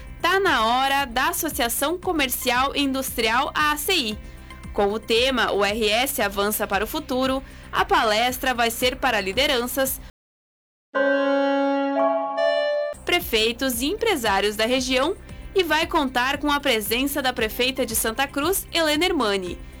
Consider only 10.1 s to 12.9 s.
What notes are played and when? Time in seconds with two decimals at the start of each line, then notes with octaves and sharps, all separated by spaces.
10.95 C#4 C5 C#5 C6
11.96 E5 G#5 C#6
12.38 D5 E5